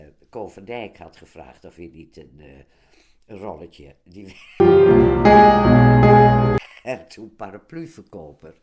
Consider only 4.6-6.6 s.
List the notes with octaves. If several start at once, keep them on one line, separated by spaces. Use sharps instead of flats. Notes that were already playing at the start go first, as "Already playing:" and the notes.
Already playing: F#2 C#3 E3 F3 G3 F4 G4
C2 A#2 G3
G#3 G#4
B1 B2 G#3
G#3 G#4
C3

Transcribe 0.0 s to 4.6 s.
Ko van Dijk had gevraagd of hij niet een, eh, een rolletje, die